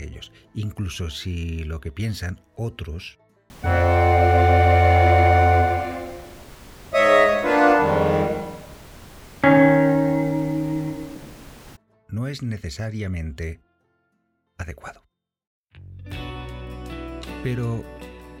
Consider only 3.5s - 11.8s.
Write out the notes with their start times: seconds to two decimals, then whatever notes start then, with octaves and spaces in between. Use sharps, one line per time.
3.64 F2 C4 F4 D5 F#5
6.94 G#2 C#5 D#5 E5 D#6
7.44 A#3 B3 D4 F4 B4
7.79 F2 G#2 D#3 G3
9.44 D#3 C#4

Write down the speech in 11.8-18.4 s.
no es necesariamente adecuado. Pero,